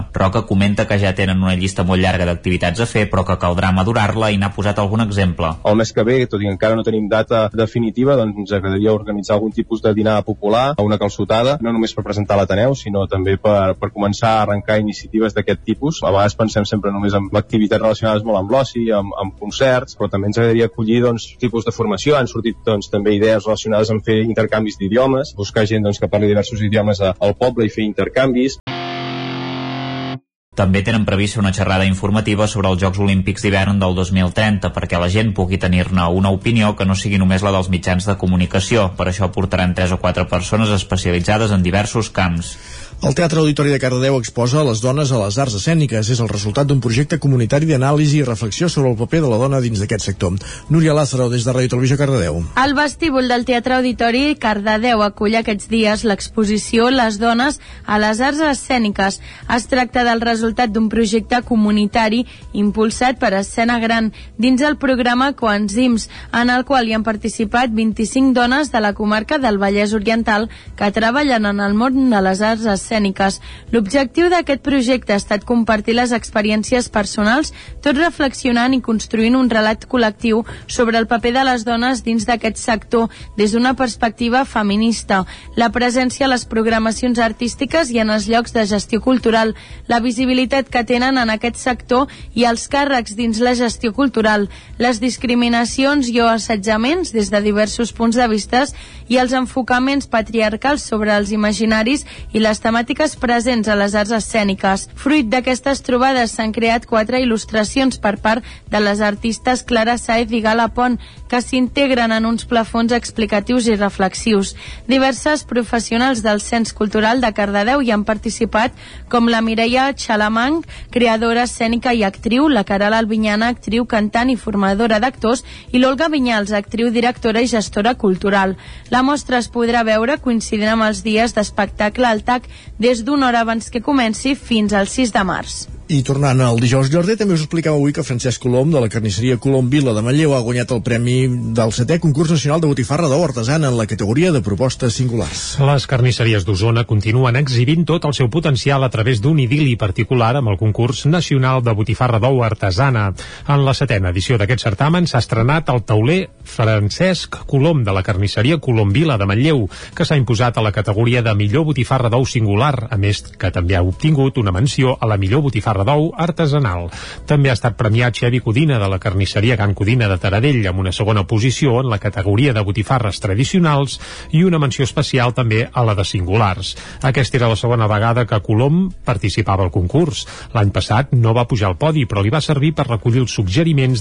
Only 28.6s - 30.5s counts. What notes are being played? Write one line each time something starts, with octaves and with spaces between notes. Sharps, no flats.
C3 F4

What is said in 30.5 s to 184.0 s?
També tenen previst previst una xerrada informativa sobre els Jocs Olímpics d'hivern del 2030 perquè la gent pugui tenir-ne una opinió que no sigui només la dels mitjans de comunicació. Per això portaran tres o quatre persones especialitzades en diversos camps. El Teatre Auditori de Cardedeu exposa les dones a les arts escèniques. És el resultat d'un projecte comunitari d'anàlisi i reflexió sobre el paper de la dona dins d'aquest sector. Núria Lázaro, des de Ràdio Televisió Cardedeu. El vestíbul del Teatre Auditori Cardedeu acull aquests dies l'exposició Les dones a les arts escèniques. Es tracta del resultat d'un projecte comunitari impulsat per Escena Gran dins el programa Coenzims, en el qual hi han participat 25 dones de la comarca del Vallès Oriental que treballen en el món de les arts escèniques escèniques. L'objectiu d'aquest projecte ha estat compartir les experiències personals, tot reflexionant i construint un relat col·lectiu sobre el paper de les dones dins d'aquest sector des d'una perspectiva feminista, la presència a les programacions artístiques i en els llocs de gestió cultural, la visibilitat que tenen en aquest sector i els càrrecs dins la gestió cultural, les discriminacions i o assetjaments des de diversos punts de vista i els enfocaments patriarcals sobre els imaginaris i les temàtiques temàtiques presents a les arts escèniques. Fruit d'aquestes trobades s'han creat quatre il·lustracions per part de les artistes Clara Saez i Gala Pont, que s'integren en uns plafons explicatius i reflexius. Diverses professionals del Cens Cultural de Cardedeu hi han participat, com la Mireia Xalamang, creadora escènica i actriu, la Caral Albinyana, actriu, cantant i formadora d'actors, i l'Olga Vinyals, actriu, directora i gestora cultural. La mostra es podrà veure coincidint amb els dies d'espectacle al TAC des d'una hora abans que comenci fins al 6 de març. I tornant al dijous Jordi, també us explicava avui que Francesc Colom, de la carnisseria Colom Vila de Manlleu, ha guanyat el premi del setè concurs nacional de botifarra d'ou artesana en la categoria de propostes singulars. Les carnisseries d'Osona continuen exhibint tot el seu potencial a través d'un idili particular amb el concurs nacional de botifarra d'ou artesana. En la setena edició d'aquest certamen s'ha estrenat el tauler Francesc Colom de la carnisseria Colom Vila de Manlleu, que s'ha imposat a la categoria de millor botifarra d'ou singular, a més que també ha obtingut una menció a la millor botifarra botifarra d'ou artesanal. També ha estat premiat Xevi Codina de la carnisseria Can Codina de Taradell amb una segona posició en la categoria de botifarres tradicionals i una menció especial també a la de singulars. Aquesta era la segona vegada que Colom participava al concurs. L'any passat no va pujar al podi, però li va servir per recollir els suggeriments